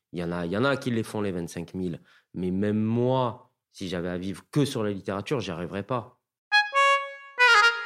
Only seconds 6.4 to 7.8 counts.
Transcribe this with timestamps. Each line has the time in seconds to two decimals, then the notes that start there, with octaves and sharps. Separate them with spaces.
6.52 G#5
6.75 C#5
7.39 B4
7.48 A#4
7.55 G#4
7.62 A#4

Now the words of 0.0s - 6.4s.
Il y en a, il y en a qui les font les 25 000. Mais même moi, si j'avais à vivre que sur la littérature, j'y arriverais pas.